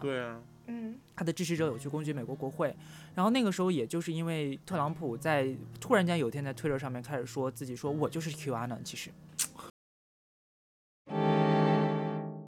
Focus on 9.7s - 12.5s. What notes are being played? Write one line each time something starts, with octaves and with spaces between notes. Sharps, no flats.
D#3 E3 G#3 C#4 G4 A4